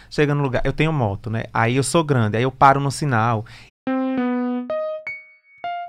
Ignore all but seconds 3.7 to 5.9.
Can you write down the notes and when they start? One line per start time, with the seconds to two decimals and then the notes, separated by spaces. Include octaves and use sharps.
3.87 C4
4.17 B3
4.70 D#5
5.07 C#7
5.64 F5